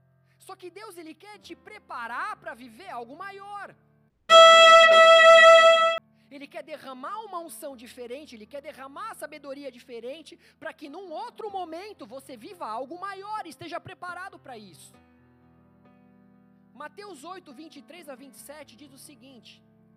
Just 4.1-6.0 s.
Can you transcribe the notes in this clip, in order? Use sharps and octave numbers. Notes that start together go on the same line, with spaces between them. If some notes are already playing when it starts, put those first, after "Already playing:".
E5
E5